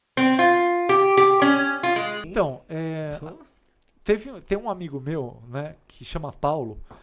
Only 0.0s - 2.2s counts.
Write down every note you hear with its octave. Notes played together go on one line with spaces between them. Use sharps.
C4
F4
G4
G4
C#4
F4
G#3